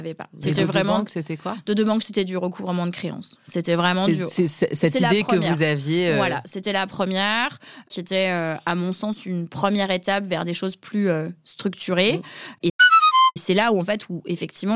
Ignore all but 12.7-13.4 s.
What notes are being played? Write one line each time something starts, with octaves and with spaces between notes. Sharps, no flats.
F#6
E6
D#6
C6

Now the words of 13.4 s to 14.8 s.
c'est là où, en fait, où effectivement,